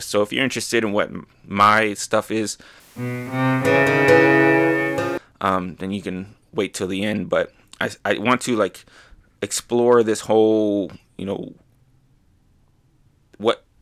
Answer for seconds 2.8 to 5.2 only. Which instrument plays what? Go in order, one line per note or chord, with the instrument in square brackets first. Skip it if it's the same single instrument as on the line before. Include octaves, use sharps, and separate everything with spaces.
[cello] B2
C3
[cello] C#3 [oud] E3
[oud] D#3
E3
F3